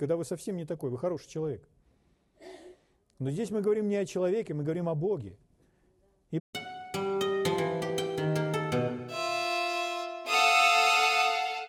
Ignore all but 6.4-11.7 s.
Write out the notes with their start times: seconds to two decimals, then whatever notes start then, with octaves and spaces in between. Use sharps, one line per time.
6.55 F#5
6.94 G3
7.21 D#5
7.45 F3
7.58 E3
7.82 G4
7.98 G5
8.18 D#3
8.36 A#3
8.54 A4
8.72 B2
9.11 F4 E5
10.28 A4 F5 F#5 D#6 E6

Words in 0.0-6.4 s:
когда вы совсем не такой, вы хороший человек. Но здесь мы говорим не о человеке, мы говорим о Боге. И